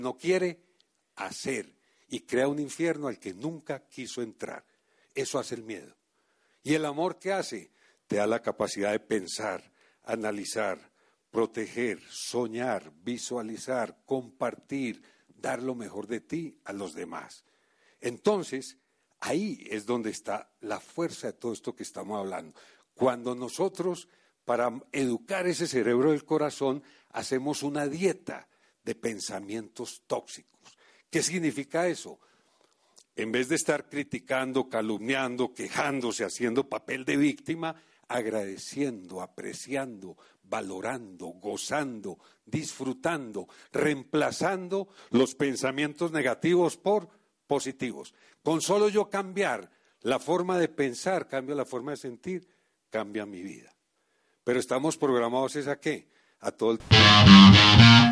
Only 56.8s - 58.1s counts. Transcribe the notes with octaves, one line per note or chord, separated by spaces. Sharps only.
A2
G#2
G2
G#2
A#2